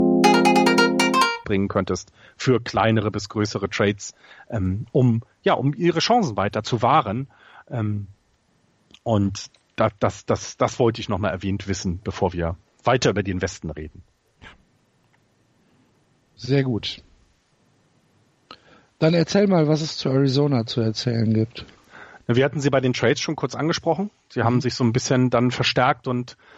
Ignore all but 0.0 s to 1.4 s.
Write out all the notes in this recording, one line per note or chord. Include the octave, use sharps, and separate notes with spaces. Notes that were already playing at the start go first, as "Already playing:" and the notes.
Already playing: F3 G#3 C4 F4
G#4
A#4
G#4
G#4
A#4
A#4
A#4
C5
A#4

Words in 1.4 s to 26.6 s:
bringen könntest für kleinere bis größere Trades, ähm, um, ja, um ihre Chancen weiter zu wahren. Ähm, und das, das, das, das wollte ich nochmal erwähnt wissen, bevor wir weiter über den Westen reden. Sehr gut. Dann erzähl mal, was es zu Arizona zu erzählen gibt. Wir hatten sie bei den Trades schon kurz angesprochen. Sie haben sich so ein bisschen dann verstärkt und